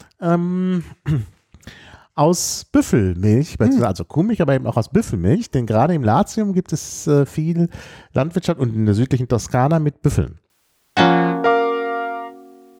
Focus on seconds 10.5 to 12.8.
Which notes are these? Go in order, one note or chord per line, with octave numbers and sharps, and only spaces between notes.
F3 A#3 C#4 F#4 F#5
A#4 F5 D6